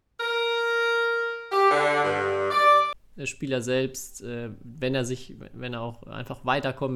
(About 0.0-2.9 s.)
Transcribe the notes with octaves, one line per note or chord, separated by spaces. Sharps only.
A#4
G4
D3
G2
D5